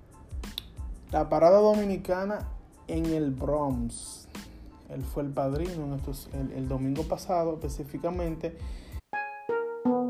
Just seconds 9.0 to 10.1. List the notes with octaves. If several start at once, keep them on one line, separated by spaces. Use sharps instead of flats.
G#5
A#4
B3